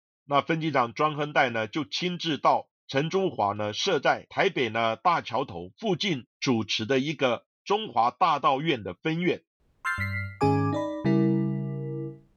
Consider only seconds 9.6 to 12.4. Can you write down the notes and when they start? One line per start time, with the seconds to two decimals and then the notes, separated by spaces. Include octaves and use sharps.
9.85 C6 E6 F6 G6 A6 C7
9.98 G2 F6 B6 C7
10.41 G#2 D#3 C#4 G#4 G#5 D6
10.73 D#4 D5 B5
11.05 C#3 G3 E4 A#4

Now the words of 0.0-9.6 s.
那分局长庄亨代呢，就亲自到陈珠华呢设在台北呢大桥头附近主持的一个。中华大道院的分院